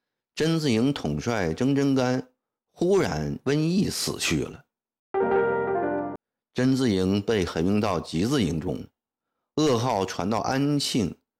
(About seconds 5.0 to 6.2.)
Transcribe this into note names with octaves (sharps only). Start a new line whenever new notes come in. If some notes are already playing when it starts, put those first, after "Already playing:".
G4
F2 C3 G3 A#3 A#4
G4
A#4
A#4
G4
F4
D4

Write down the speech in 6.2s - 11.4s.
甄字营被合并到集字营中，噩耗传到安庆，